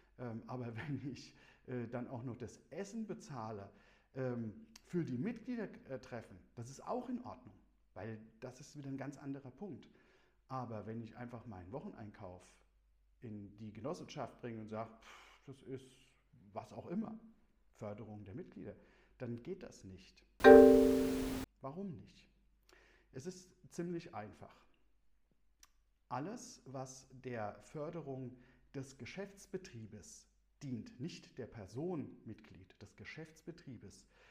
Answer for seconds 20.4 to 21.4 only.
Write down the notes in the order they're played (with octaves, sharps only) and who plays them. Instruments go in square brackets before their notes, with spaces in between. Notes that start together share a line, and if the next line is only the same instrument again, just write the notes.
[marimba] C4 G4 A4 A#4 D5 G5